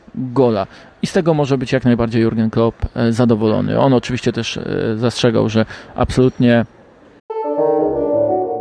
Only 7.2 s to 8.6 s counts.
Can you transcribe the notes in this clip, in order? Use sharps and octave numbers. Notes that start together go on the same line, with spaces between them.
A4
D4
D#3
C#2
D4
A2
F#4
A#2